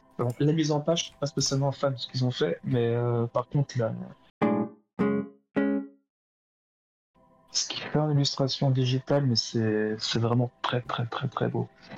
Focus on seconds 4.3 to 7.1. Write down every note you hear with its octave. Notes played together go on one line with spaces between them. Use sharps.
B1 A2 G#3 D4
F#2 C#3 G#3 C#4
G#3 C#4